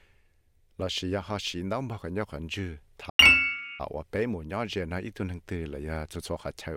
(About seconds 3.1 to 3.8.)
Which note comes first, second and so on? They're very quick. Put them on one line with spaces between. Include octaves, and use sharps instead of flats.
F7 C#7 E7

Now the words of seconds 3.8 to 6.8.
bé muốn nhớ gì nó ít tu nâng tư là ya chua chua khát chơi